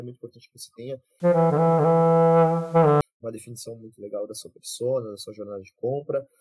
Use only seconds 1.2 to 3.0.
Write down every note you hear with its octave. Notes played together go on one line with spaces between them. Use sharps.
F3
E3
D3
E3
D3
E3
E3
D3